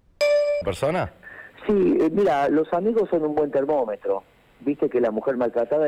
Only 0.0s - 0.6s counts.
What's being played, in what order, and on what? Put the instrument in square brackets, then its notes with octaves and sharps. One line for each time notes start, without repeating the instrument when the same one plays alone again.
[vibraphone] D5